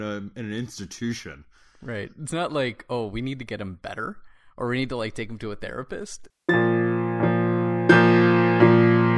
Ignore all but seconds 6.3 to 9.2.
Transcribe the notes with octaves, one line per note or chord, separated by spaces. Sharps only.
A#2 F3 A6
A#2 F3
A#2 F3 G6
A#2 F3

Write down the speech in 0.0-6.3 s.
a in an institution Right. It's not like, oh, we need to get him better or we need to like take him to a therapist.